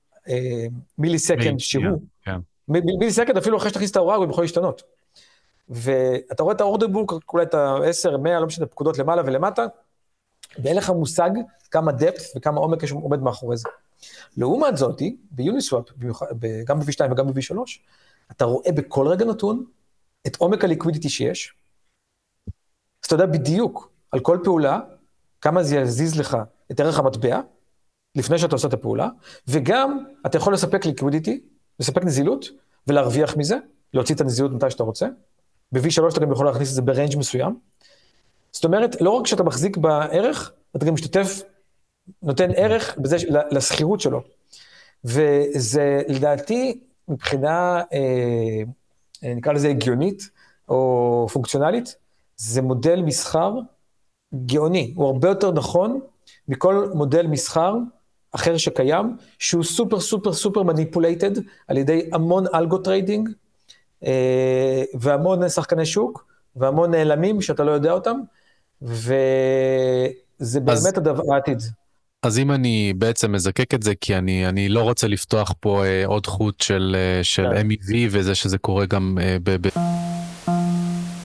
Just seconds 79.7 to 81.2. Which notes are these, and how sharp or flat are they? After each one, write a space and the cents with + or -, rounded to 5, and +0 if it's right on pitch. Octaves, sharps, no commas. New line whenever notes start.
F3 -25
F3 -5